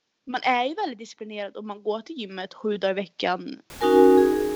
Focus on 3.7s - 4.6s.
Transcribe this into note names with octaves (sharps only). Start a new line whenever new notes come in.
C#4 D#4 F#4 A#4 G#5
G#4